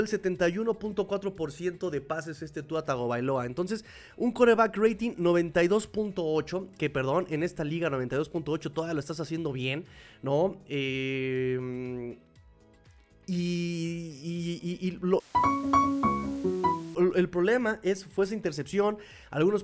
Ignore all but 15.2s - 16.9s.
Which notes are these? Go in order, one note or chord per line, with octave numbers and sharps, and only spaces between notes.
B5
C#4 C#6
C#4
C#6
C#4
C#2 C#6
C#4
F#3
E3 B5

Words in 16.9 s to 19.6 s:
el problema es, fue esa intercepción, algunos